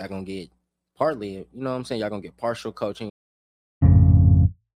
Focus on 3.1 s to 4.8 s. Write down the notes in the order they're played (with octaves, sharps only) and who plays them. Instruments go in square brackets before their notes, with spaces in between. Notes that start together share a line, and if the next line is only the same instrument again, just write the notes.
[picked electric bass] G#1 F2 A2 C#3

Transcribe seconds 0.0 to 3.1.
Y'all gonna get partly, you know what I'm saying? Y'all gonna get partial coaching.